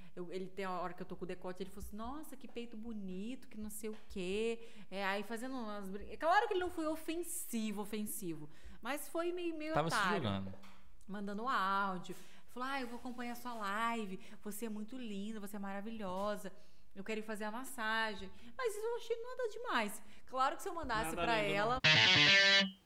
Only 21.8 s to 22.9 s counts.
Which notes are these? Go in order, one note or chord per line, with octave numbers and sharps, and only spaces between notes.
D#3
A2
F#3
D3
G3